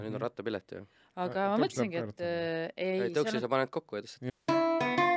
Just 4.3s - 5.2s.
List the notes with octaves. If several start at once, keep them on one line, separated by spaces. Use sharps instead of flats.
E4
B3
F4